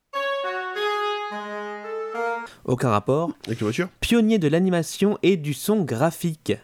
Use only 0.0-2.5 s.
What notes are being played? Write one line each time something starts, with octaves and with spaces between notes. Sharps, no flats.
C#5
F#4
G#4
G#3
A4
A#3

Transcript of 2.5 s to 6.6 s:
aucun rapport. Avec la voiture? Pionnier de l'animation et du son graphique.